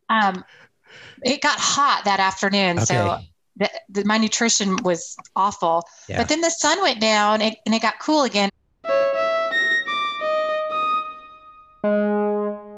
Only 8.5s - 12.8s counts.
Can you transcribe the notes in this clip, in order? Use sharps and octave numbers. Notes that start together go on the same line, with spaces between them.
C#5 E5
E5
A#6
D6
D#5
D#6
G#3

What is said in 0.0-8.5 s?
Um, it got hot that afternoon. Okay. So the, my nutrition was awful. Yeah. But then the sun went down and, and it got cool again.